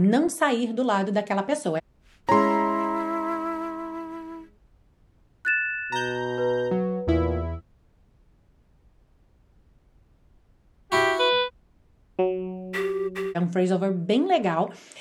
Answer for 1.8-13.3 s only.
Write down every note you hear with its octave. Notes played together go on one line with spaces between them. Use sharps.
G#3 C#4 E4 A#5 C6
F#6 A6 E7
B2 A#5 G6
B4
F#3
E2 A#2 E4
E4 F#4 G4
B4
F#3
G4
G4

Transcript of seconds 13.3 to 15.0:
É um phrasal verb bem legal.